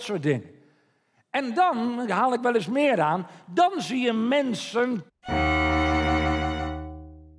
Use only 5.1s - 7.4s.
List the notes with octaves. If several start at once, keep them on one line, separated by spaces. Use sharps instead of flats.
D#2 F#5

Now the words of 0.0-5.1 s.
soort dingen. En dan haal ik wel eens meer aan. Dan zie je mensen